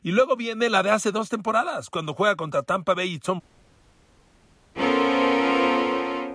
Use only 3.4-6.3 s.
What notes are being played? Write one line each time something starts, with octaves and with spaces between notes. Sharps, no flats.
B3 C#4 F4 A4 A#4 C5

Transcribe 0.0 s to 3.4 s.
Y luego viene la de hace dos temporadas, cuando juega contra Tampa Bay y Tom